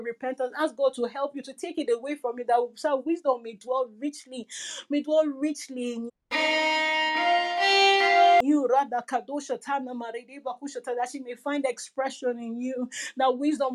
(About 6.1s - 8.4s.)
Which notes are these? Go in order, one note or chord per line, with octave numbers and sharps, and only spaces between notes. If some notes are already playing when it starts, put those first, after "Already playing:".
D#4
F4
G4
F4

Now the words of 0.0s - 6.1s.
repentance, ask God to help you to take it away from you, that so wisdom may dwell richly, may dwell richly in